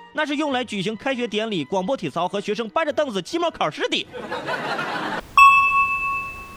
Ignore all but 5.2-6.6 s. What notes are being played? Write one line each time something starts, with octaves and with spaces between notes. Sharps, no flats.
C#6 E7